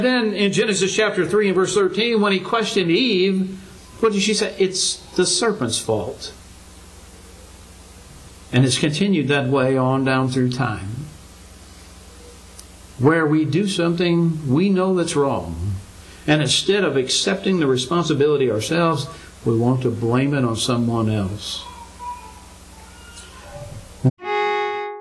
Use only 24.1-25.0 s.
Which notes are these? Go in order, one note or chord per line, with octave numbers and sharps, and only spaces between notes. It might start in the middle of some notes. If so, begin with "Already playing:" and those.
F#4 G#4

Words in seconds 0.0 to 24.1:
then in Genesis chapter 3 and verse 13, when he questioned Eve, what did she say? It's the serpent's fault. And it's continued that way on down through time. Where we do something we know that's wrong, and instead of accepting the responsibility ourselves, we want to blame it on someone else. The